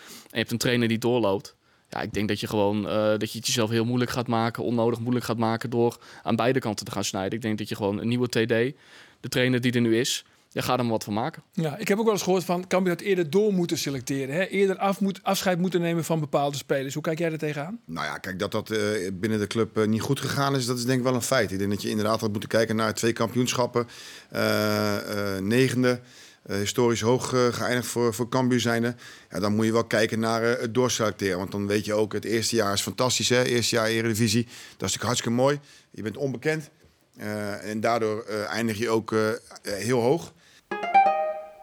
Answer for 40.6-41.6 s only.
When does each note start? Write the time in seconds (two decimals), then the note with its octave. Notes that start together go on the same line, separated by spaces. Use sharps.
40.71 G#4
40.83 F5
40.94 G5
41.06 D#5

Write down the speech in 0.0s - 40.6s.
je hebt een trainer die doorloopt. Ja, ik denk dat je gewoon eh, dat je het jezelf heel moeilijk gaat maken, onnodig moeilijk gaat maken door aan beide kanten te gaan snijden. Ik denk dat je gewoon een nieuwe TD, de trainer die er nu is, ja, ga er maar wat van maken. Ja, ik heb ook wel eens gehoord van Cambuur had eerder door moeten selecteren. Hè? Eerder af moet, afscheid moeten nemen van bepaalde spelers. Hoe kijk jij er tegenaan? Nou ja, kijk, dat dat eh, binnen de club eh, niet goed gegaan is, dat is denk ik wel een feit. Ik denk dat je inderdaad had moeten kijken naar twee kampioenschappen. eh, eh, negende, historisch hoog geëindigd voor, voor Cambuur zijnde. Ja, dan moet je wel kijken naar eh, het doorselecteren. Want dan weet je ook, het eerste jaar is fantastisch. Hè? Eerste jaar Eredivisie, dat is natuurlijk hartstikke mooi. Je bent onbekend. eh, en daardoor eh, eindig je ook heel hoog.